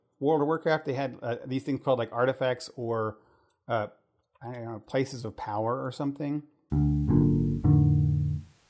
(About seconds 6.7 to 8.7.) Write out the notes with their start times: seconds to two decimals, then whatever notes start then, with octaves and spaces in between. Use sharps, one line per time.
6.72 D2
7.08 G#1 F#2 A#2 D3
7.64 F2 A2 D3 D#3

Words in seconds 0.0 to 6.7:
World of Warcraft they had uh, these things called like artifacts or uh, I don't know places of power or something